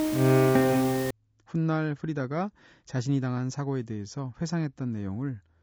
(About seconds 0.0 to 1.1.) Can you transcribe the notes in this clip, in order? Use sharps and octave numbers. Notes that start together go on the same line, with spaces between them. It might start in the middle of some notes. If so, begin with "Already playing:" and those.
Already playing: D#4
C3
C4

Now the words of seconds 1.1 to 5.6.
훗날 프리다가 자신이 당한 사고에 대해서 회상했던 내용을